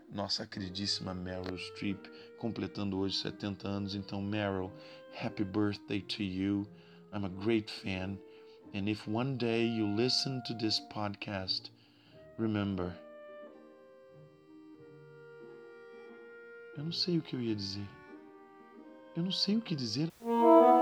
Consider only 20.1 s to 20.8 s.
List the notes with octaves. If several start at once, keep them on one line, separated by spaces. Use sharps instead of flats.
A#3
E4
B3